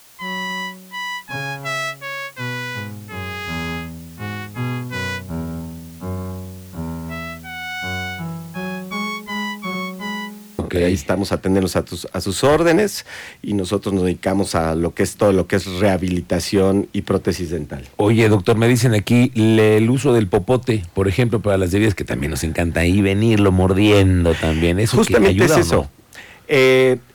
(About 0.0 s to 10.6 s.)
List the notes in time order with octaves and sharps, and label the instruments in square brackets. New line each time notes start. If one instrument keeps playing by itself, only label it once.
[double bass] F#3 [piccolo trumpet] B5
[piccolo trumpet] B5
[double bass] C#3 [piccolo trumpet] G#5
[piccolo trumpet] E5
C#5
[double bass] B2 [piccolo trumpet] B4
[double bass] G#2
[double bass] F#2 [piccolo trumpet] G#4
[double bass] E2
[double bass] G#2 [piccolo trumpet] F#4
[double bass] B2 [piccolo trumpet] G#4
[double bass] F#2 [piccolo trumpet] B4
[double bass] E2
F#2
E2
[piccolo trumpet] E5
F#5
[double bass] F#2
E3
[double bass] F#3 [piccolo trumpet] G#5
[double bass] G#3 [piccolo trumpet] C#6
[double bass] G#3 [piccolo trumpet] B5
[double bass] F#3 [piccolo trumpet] C#6
[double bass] G#3 [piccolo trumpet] B5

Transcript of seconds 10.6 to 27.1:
Ok. Ahí estamos atendiendo a, tus, a sus órdenes y nosotros nos dedicamos a lo que es todo lo que es rehabilitación y prótesis dental. Oye, doctor, me dicen aquí le- el uso del popote, por ejemplo, para las bebidas que también nos encanta ahí venirlo mordiendo también. Eso que Justamente es ayuda o eso. Eh,